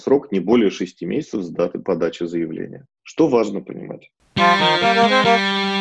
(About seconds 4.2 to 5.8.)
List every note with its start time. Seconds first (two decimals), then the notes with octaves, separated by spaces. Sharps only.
4.37 F3 G3 F4
4.59 D#3 F3 D#4
4.82 G3 A#3 A#4
4.95 A#3 A#4
5.03 G#3
5.10 C4 C5
5.25 G3 A#3 A#4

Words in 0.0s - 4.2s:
срок не более 6 месяцев с даты подачи заявления. Что важно понимать?